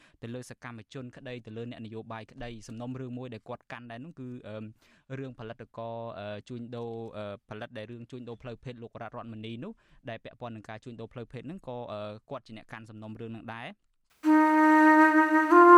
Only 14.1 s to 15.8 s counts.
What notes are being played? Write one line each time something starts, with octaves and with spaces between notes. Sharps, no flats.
D#4
F4